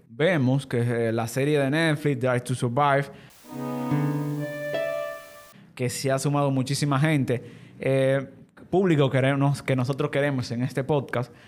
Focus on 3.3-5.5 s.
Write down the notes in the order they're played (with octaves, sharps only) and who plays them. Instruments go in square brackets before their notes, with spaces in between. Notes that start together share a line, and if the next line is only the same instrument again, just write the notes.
[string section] C#3 B3 D#4
[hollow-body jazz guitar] D3
[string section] D5
[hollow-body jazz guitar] E5